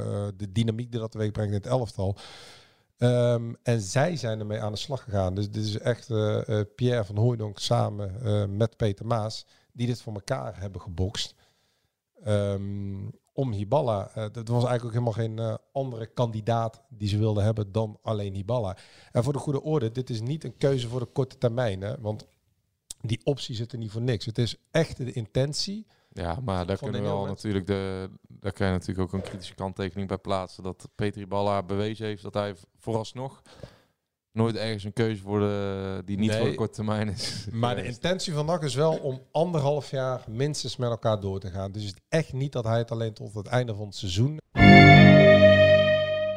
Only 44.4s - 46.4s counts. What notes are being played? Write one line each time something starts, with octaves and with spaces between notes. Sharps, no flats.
G1 F5 A6 C#7
D#5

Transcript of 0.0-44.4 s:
de dynamiek die dat teweeg brengt in het elftal. Ehm, en zij zijn ermee aan de slag gegaan. Dus dit is echt eh, eh, Pierre van Hooijdonk samen eh, met Peter Maas... die dit voor elkaar hebben gebokst. Ehm, om Hiballa. dat was eigenlijk ook helemaal geen andere kandidaat die ze wilden hebben dan alleen Hiballa. En voor de goede orde, dit is niet een keuze voor de korte termijn. Hè? Want die optie zit er niet voor niks. Het is echt de intentie. Ja, maar daar kunnen we wel natuurlijk de, daar kan je natuurlijk ook een kritische kanttekening bij plaatsen. Dat Petri Balla bewezen heeft dat hij vooralsnog nooit ergens een keuze voor de, die niet Nee. voor de korte termijn is. Maar de intentie van NAC is wel om anderhalf jaar minstens met elkaar door te gaan. Dus het is echt niet dat hij het alleen tot het einde van het seizoen,